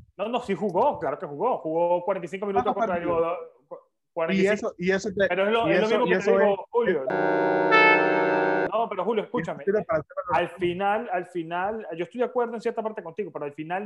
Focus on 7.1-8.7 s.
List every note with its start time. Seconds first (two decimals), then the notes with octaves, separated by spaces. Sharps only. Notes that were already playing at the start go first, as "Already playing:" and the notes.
Already playing: G2 D#3 F#3
7.71 A4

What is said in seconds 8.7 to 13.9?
No, pero Julio, escúchame. Al final, al final, yo estoy de acuerdo en cierta parte contigo, pero al final